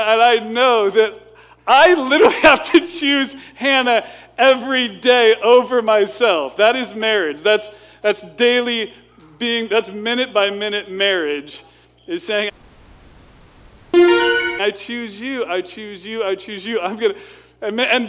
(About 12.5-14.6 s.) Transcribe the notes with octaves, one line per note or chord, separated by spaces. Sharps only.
F4
A#4
F#6
C#7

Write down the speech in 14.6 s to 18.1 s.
I choose you, I choose you, I choose you. I'm going to, and